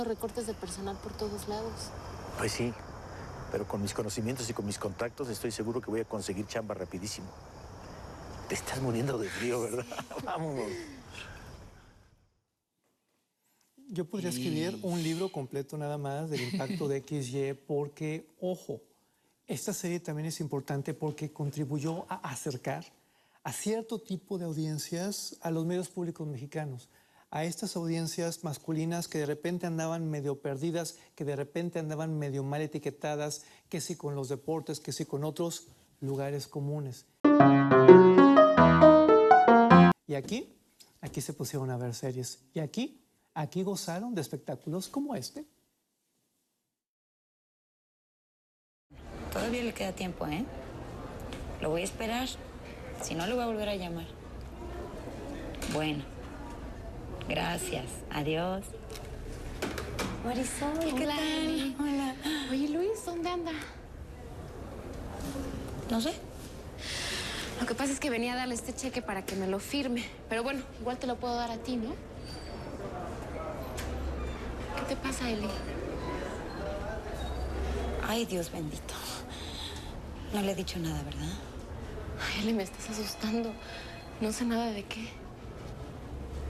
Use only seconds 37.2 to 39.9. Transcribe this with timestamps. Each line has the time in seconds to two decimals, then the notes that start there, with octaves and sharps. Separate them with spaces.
37.24 D4
37.40 C#3
37.71 C3
37.88 F#3
38.18 C#4
38.36 D#5
38.57 E2
38.81 D#4
39.08 A4
39.31 F#5
39.48 A#3
39.70 F2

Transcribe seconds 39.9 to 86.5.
Y aquí, aquí se pusieron a ver series. Y aquí, aquí gozaron de espectáculos como este. Todavía le queda tiempo, ¿eh? Lo voy a esperar. Si no, lo voy a volver a llamar. Bueno. Gracias. Adiós. Marisol, ¿qué Hola, tal? Hola. Oye, Luis, ¿dónde anda? No sé. Lo que pasa es que venía a darle este cheque para que me lo firme. Pero bueno, igual te lo puedo dar a ti, ¿no? ¿Qué te pasa, Eli? Ay, Dios bendito. No le he dicho nada, ¿verdad? Ay, Eli, me estás asustando. No sé nada de qué.